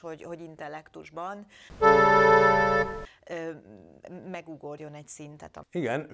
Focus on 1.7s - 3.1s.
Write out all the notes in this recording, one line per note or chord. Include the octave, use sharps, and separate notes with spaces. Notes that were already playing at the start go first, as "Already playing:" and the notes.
C#3 G3 A4